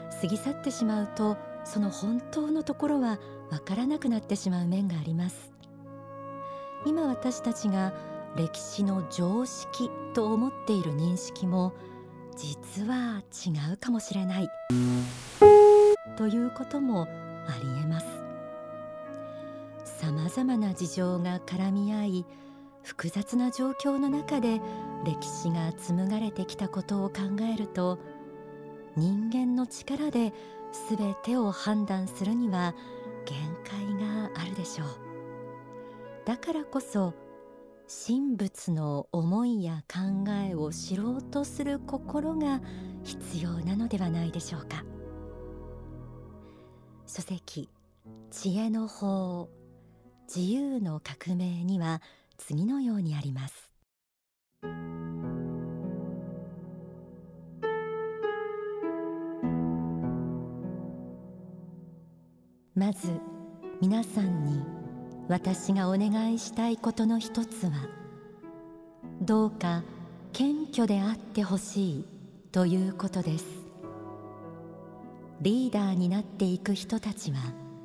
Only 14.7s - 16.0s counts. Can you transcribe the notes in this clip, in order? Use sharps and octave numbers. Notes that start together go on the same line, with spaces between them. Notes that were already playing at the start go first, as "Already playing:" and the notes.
Already playing: B2
G#4